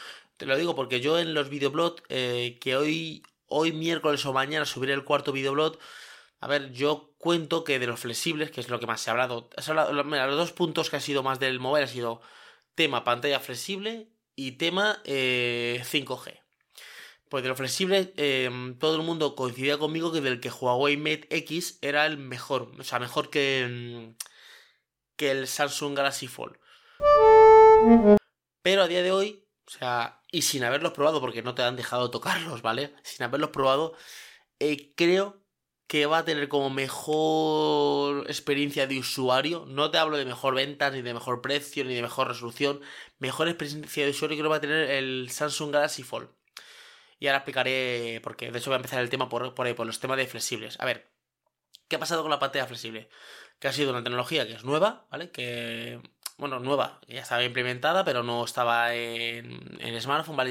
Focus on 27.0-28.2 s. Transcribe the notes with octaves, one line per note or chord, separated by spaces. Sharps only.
D5
A4
A#3
G#3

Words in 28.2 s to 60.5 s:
Pero a día de hoy, o sea, y sin haberlos probado, porque no te han dejado tocarlos, ¿vale? Sin haberlos probado, eh, creo que va a tener como mejor experiencia de usuario. No te hablo de mejor venta, ni de mejor precio, ni de mejor resolución. Mejor experiencia de usuario creo que va a tener el Samsung Galaxy Fold. Y ahora explicaré porque De hecho, voy a empezar el tema por, por ahí, por los temas de flexibles. A ver, ¿qué ha pasado con la pantalla flexible? Que ha sido una tecnología que es nueva, ¿vale? Que bueno, nueva, ya estaba implementada, pero no estaba en, en smartphone, ¿vale?